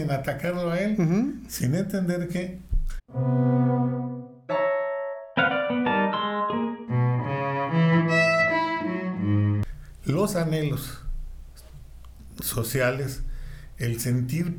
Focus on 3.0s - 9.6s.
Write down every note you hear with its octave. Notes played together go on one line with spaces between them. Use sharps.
C3 B3
C#5 E5 A5 A#5 C#6
C4 B4 F5 F#5
D5
B3
G3 D#4 A#4 A5 D6
G#3 C6 E6
A#3 G#4
B2
C#3
E3
E5
E4
F#3
G#2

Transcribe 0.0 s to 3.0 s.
en atacarlo a él sin entender que